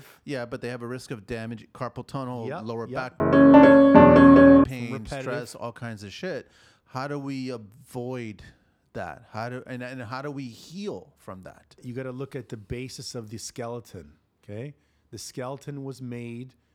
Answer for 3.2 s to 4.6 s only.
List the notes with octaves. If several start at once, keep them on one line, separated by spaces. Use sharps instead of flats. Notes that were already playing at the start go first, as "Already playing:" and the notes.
Already playing: F#1 F#2 E3 G#3
C#4
D4
C#4
E2 B2 F#3 D4
C#4
C#4